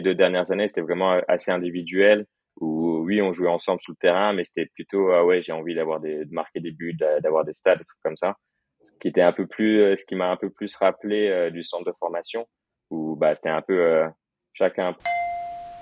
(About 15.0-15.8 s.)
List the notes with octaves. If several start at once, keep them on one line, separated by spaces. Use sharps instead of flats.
F5